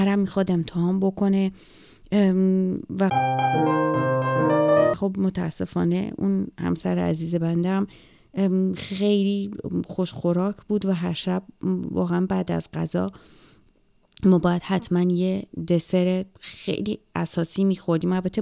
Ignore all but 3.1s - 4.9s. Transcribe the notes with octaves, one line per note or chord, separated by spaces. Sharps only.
C3 G5
G5
D#3 A#3
C5
C3 C5
C5
D#3 A#3
D5
D5
A#2 D#5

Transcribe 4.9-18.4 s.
خب متاسفانه اون همسر عزیز بندم خیلی خوشخوراک بود و هر شب واقعا بعد از غذا ما باید حتما یه دسر خیلی اساسی میخوردیم. البته